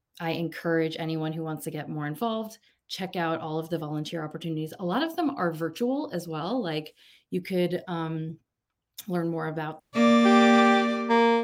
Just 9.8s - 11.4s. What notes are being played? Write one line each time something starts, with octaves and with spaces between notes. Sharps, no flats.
A#3 D5
G4
A#3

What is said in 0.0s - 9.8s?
I encourage anyone who wants to get more involved, check out all of the volunteer opportunities. A lot of them are virtual as well. Like you could um, learn more about